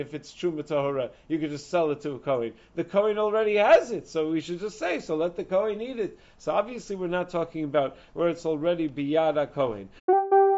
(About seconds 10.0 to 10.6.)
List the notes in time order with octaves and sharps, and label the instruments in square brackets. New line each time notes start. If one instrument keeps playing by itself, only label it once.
[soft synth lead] F#4
G4
G4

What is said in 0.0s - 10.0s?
If it's true Tahora, you could just sell it to a Kohen. The Kohen already has it, so we should just say, so let the Kohen eat it. So obviously we're not talking about where it's already Biyada Kohen.